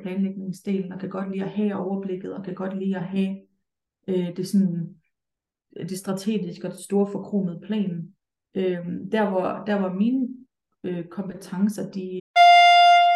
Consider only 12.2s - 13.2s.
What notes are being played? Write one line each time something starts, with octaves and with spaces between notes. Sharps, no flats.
F5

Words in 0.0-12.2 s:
planlægningsdelen, og kan godt lide at have overblikket, og kan godt lide at have øh, det, sådan, det strategiske og det store forkromede plan. Øh, der, hvor, der hvor mine øh, kompetencer, de,